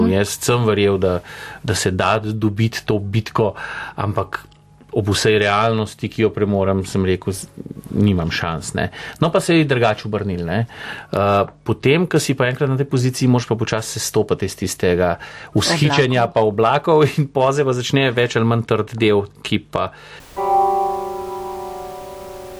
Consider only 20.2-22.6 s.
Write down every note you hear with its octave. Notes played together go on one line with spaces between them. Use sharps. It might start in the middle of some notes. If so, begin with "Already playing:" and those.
F#3 G3 B5